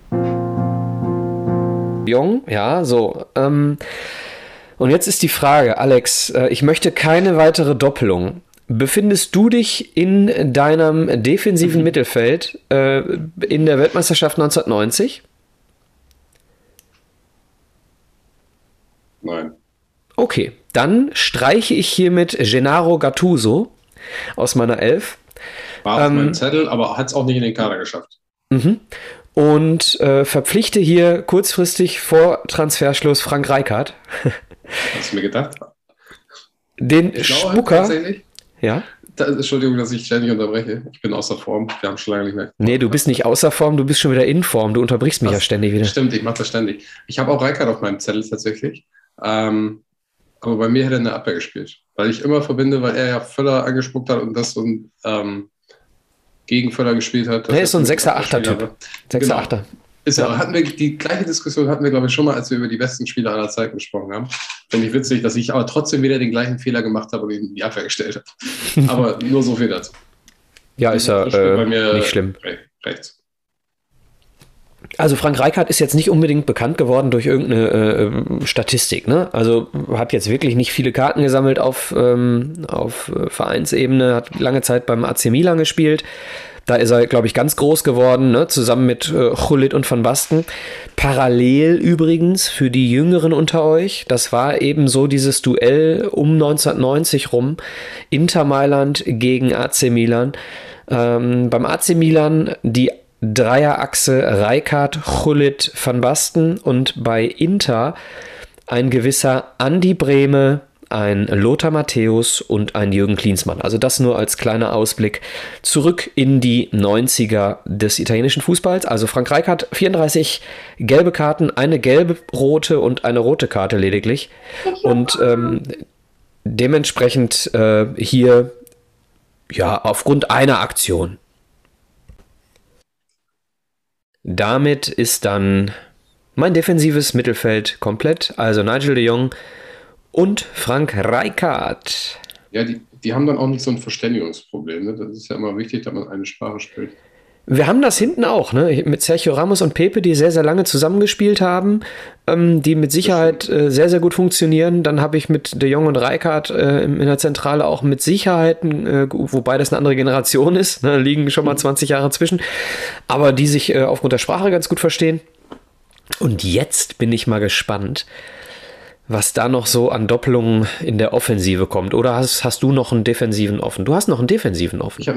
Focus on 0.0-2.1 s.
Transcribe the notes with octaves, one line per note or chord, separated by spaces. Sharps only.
A#2 F3 C4 F4
A#2 F3 C4 F4
A#2 F3 C4 F4
A#2 F3 C4 F4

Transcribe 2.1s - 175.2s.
Jong. Ja, so. Ähm, und jetzt ist die Frage, Alex, äh, ich möchte keine weitere Doppelung. Befindest du dich in deinem defensiven. Mittelfeld äh, in der Weltmeisterschaft 1990? Nein. Okay, dann streiche ich hiermit Gennaro Gattuso aus meiner Elf. War auf ähm, meinem Zettel, aber hat es auch nicht in den Kader geschafft. Mhm. Und äh, verpflichte hier kurzfristig vor Transferschluss Frank Reichardt. Hast du mir gedacht? Den ich Spucker. Ja. Da, Entschuldigung, dass ich ständig unterbreche. Ich bin außer Form. Wir haben schon lange nicht mehr. Nee, du bist nicht außer Form, du bist schon wieder in Form. Du unterbrichst mich das, ja ständig wieder. Stimmt, ich mache das ständig. Ich habe auch Reikert auf meinem Zettel tatsächlich. Ähm, aber bei mir hätte er eine Abwehr gespielt. Weil ich immer verbinde, weil er ja Völler angespuckt hat und das so ein ähm, gegen Völler gespielt hat. Er ist so ein 6er-8er-Typ. 6er-8er. Genau. Ist ja, hatten wir, die gleiche Diskussion hatten wir, glaube ich, schon mal, als wir über die besten Spieler aller Zeiten gesprochen haben. Finde ich witzig, dass ich aber trotzdem wieder den gleichen Fehler gemacht habe und ihn in die Abwehr gestellt habe. aber nur so viel dazu. Ja, ist ja äh, nicht schlimm. Rechts. Also Frank Reichardt ist jetzt nicht unbedingt bekannt geworden durch irgendeine äh, Statistik. Ne? Also hat jetzt wirklich nicht viele Karten gesammelt auf, ähm, auf äh, Vereinsebene, hat lange Zeit beim AC Milan gespielt. Da ist er, glaube ich, ganz groß geworden, ne? zusammen mit äh, Chulit und Van Basten. Parallel übrigens für die Jüngeren unter euch, das war eben so dieses Duell um 1990 rum, Inter Mailand gegen AC Milan. Ähm, beim AC Milan die Dreierachse Reikard, Chulit, Van Basten und bei Inter ein gewisser Andi Brehme, ein Lothar Matthäus und ein Jürgen Klinsmann. Also das nur als kleiner Ausblick zurück in die 90er des italienischen Fußballs. Also Frank Reichardt 34 gelbe Karten, eine gelbe, rote und eine rote Karte lediglich. Und ähm, dementsprechend äh, hier ja aufgrund einer Aktion damit ist dann mein defensives Mittelfeld komplett. Also Nigel de Jong und Frank Reichardt. Ja, die, die haben dann auch nicht so ein Verständigungsproblem. Ne? Das ist ja immer wichtig, dass man eine Sprache spricht. Wir haben das hinten auch, ne? Mit Sergio Ramos und Pepe, die sehr, sehr lange zusammengespielt haben, ähm, die mit Sicherheit äh, sehr, sehr gut funktionieren. Dann habe ich mit De Jong und Reikart äh, in der Zentrale auch mit Sicherheit, äh, wobei das eine andere Generation ist, ne? liegen schon mal 20 Jahre zwischen, aber die sich äh, aufgrund der Sprache ganz gut verstehen. Und jetzt bin ich mal gespannt, was da noch so an Doppelungen in der Offensive kommt. Oder hast, hast du noch einen defensiven offen? Du hast noch einen defensiven offen. Ich habe